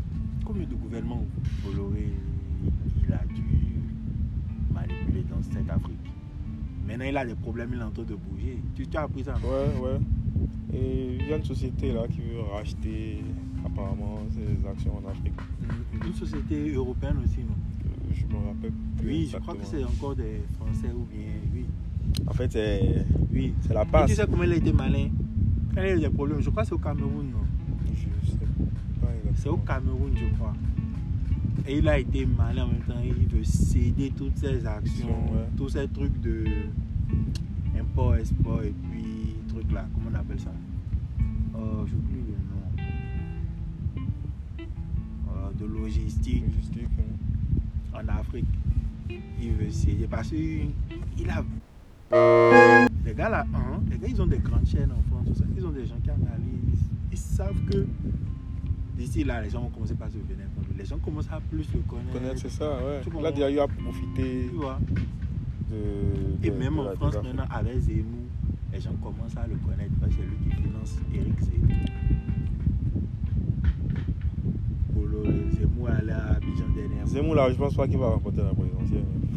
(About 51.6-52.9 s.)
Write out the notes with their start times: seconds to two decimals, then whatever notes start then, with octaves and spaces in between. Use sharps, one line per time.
52.13 A#2 D#5
52.52 B3 G#5